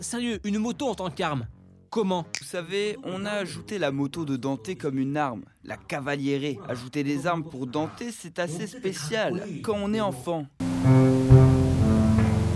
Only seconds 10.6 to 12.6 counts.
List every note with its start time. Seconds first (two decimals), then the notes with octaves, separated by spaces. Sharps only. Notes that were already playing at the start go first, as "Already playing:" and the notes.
Already playing: A2 F3 C4
10.84 C3
11.29 G1 F2 C3 D#3 G3
11.76 A2
12.22 F2 D#3 G3